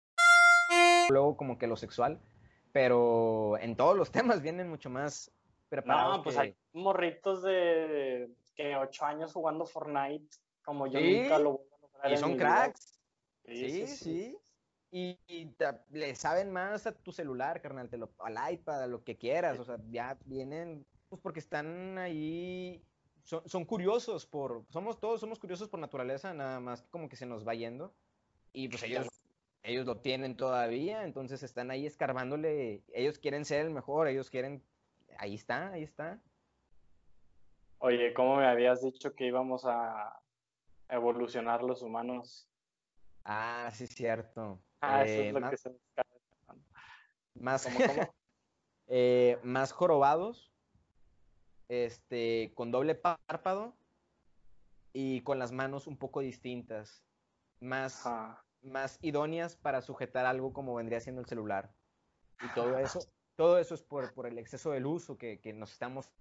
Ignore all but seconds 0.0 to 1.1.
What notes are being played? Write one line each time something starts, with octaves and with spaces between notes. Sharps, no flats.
F5
F4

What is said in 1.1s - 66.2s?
luego como que lo sexual, pero en todos los temas vienen mucho más preparados. No, pues hay morritos de que ocho años jugando Fortnite, como yo nunca lo voy a lograr. Y son cracks. Sí, sí, Y, le saben más a tu celular, carnal, te lo, al iPad, a lo que quieras. O sea, ya vienen, pues porque están ahí, son, son, curiosos por, somos todos, somos curiosos por naturaleza, nada más como que se nos va yendo. Y pues ellos ellos lo tienen todavía, entonces están ahí escarbándole, ellos quieren ser el mejor, ellos quieren, ahí está, ahí está. Oye, ¿cómo me habías dicho que íbamos a evolucionar los humanos? Ah, sí, cierto. Ah, eso es eh, lo más, que se Más, ¿Cómo, eh, más jorobados, este, con doble párpado y con las manos un poco distintas. Más, más idóneas para sujetar algo como vendría siendo el celular. Y todo eso, todo eso es por, por el exceso del uso, que, que, nos estamos